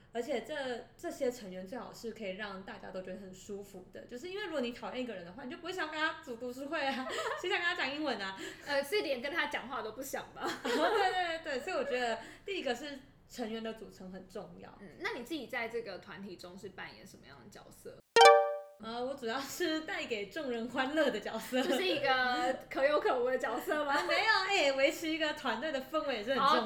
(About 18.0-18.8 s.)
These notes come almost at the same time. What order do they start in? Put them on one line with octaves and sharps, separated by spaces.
A#4 G5 D5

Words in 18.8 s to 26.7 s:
呃，我主要是带给众人欢乐的角色，就是一个 可有可无的角色吗？没有，哎，维持一个团队的氛围是很重要的。